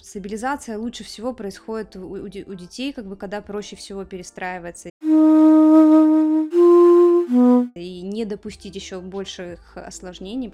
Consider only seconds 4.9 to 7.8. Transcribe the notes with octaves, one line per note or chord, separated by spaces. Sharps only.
D#4
F4
B3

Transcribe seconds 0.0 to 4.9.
стабилизация лучше всего происходит у, у, детей, как бы, когда проще всего перестраиваться